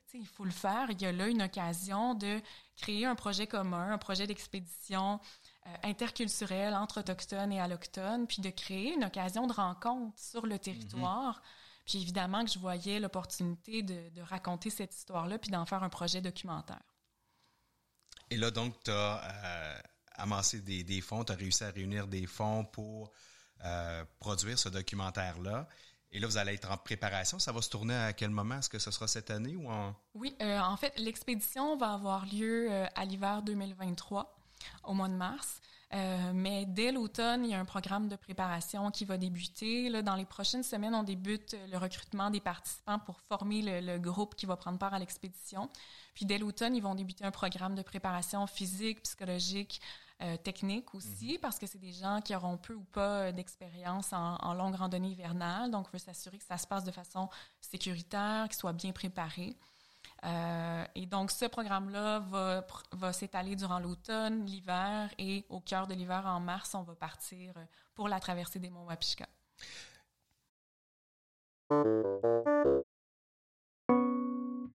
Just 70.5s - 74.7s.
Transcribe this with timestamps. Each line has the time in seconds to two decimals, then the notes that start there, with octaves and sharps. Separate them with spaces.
71.70 D3
71.84 A2
72.03 G2
72.23 A#2
72.46 D4
72.64 C#2
73.89 B3 C#4 C#6